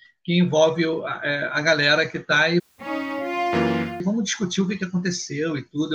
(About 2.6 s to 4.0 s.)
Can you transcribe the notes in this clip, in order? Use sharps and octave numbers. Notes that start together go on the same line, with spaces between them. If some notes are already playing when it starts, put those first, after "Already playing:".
C#4 D#4
F4
F#2 E3 A#3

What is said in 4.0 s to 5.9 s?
Vamos discutir o que, que aconteceu e tudo.